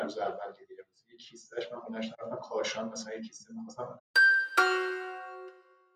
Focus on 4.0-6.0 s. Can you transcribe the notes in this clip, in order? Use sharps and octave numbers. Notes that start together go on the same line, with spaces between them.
G6
F#4 C5 F6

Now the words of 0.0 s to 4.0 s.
روز اول دیگه. یه کیستش من خونش نرفتم کاشان مثلا یه کیسته می‌خواستم.